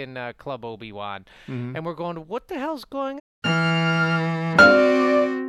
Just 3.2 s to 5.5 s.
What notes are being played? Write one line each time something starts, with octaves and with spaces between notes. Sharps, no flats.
E3 F6
C4 F#4 D5 F6